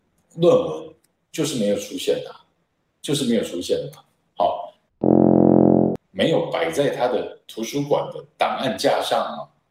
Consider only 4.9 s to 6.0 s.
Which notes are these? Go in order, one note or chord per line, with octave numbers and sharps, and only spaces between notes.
F1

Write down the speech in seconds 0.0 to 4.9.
论文，就是没有出现的，就是没有出现的。好，